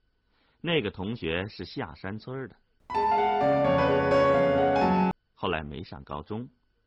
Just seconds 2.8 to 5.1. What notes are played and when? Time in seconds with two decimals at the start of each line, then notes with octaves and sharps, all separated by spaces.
2.90 B5
2.95 G#3 A5
3.11 F5
3.17 G#3 F#5
3.41 C#3 D5
3.53 D5
3.64 F2 C#5
3.78 B4
3.88 G#3 C#5
4.11 C#4 C#5
4.34 F2 F5
4.58 G#3 F#5
4.76 G#5
4.81 F#3 A5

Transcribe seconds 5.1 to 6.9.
后来没上高中。